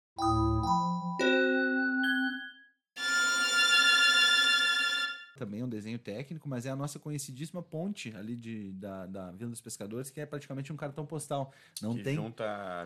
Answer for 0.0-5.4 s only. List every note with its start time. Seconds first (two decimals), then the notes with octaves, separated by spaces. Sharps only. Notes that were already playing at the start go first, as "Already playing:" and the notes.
0.19 D2 A2 E4 G5 D#6
0.63 F3 G5 B5
1.19 C4 F#4 C5 F#6
2.03 G#6 G7
3.00 F6 A6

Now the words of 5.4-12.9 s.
também é um desenho técnico, mas é a nossa conhecidíssima ponte ali de, da, da Vila dos Pescadores, que é praticamente um cartão postal. Não que tem junta